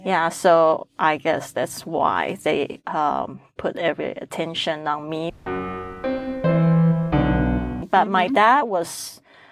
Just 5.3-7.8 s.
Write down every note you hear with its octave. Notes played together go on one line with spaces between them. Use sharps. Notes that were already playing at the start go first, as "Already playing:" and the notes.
F#2
C4
E3 C5
B1 D3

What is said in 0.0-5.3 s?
yeah. so I guess that's why they um, put every attention on me.